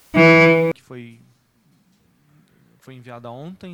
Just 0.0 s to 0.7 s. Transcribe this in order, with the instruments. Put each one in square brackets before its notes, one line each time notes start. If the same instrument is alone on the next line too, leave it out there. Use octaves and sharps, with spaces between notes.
[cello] E3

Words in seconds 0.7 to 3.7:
que foi, foi enviada ontem,